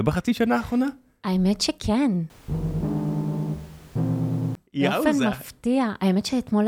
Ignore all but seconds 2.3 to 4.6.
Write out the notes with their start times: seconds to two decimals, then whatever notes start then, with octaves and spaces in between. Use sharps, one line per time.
2.48 F#1 D2 D#3 E3
2.81 D2 D#3 G#3 D4
3.95 A#2 D#3 E3 C4